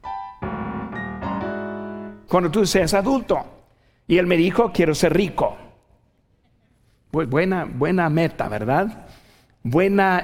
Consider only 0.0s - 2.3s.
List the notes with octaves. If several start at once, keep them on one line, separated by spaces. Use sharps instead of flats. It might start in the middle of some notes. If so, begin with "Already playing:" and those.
G5 A5 B5
D1 G#1
D#1 A#6
A1 G2 C#4 A#5 C6
G#2 E4 F#4 D5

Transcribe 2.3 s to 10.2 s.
cuando tú seas adulto? Y él me dijo, quiero ser rico. Pues buena, buena meta, ¿verdad? buena,